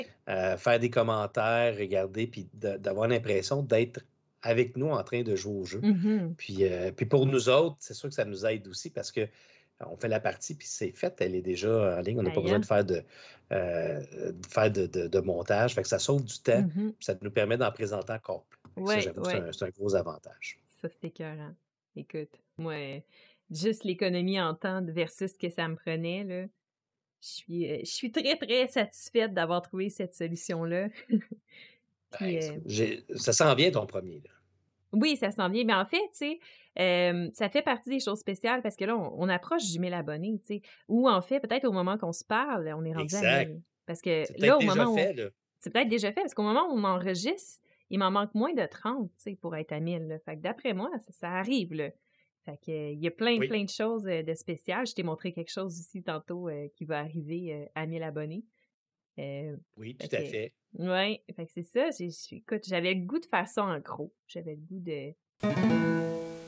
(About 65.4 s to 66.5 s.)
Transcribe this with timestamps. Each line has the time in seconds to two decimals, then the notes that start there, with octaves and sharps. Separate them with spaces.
65.43 G#3
65.50 D3
65.56 F#3
65.63 A3
65.70 E3